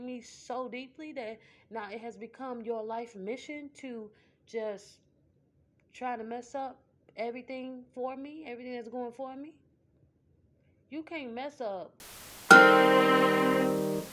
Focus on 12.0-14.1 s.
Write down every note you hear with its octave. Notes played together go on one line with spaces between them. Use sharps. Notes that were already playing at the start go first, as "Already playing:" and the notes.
D#3 G3 C4 G5 F6 F#6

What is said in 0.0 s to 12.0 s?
me so deeply that now it has become your life mission to just trying to mess up everything for me, everything that's going for me. You can't mess up